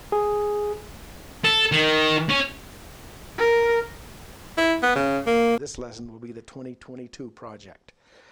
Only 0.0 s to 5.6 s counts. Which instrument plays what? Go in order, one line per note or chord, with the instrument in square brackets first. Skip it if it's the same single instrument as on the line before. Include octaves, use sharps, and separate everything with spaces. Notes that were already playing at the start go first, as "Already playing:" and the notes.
[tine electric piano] G#4
[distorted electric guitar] A4
D#3
C#4
[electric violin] A#4
[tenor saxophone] E4
B3
C#3
A#3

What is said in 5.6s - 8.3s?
this lesson will be the 2022 project.